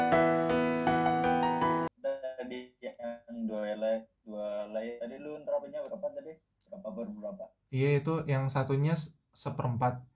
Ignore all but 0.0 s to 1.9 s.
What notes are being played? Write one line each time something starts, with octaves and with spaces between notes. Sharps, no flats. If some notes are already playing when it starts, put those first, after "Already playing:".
Already playing: E3 B3 D5 F#5
E3 E5
B3
E3 F#5
F#5
B3 G5
A#5
E3 B5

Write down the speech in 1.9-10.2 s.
tadi yang dua lay dua lay tadi lu nerapinnya berapa tadi? Berapa per berapa? Iya itu yang satunya se- seperempat.